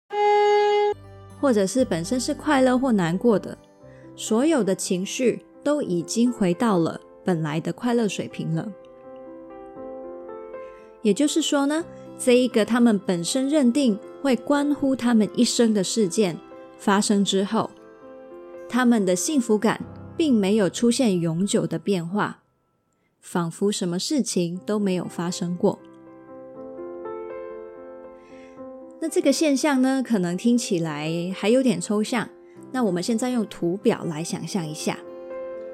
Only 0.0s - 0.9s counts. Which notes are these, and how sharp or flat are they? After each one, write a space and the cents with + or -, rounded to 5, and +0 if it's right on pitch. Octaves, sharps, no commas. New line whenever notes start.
G#4 -5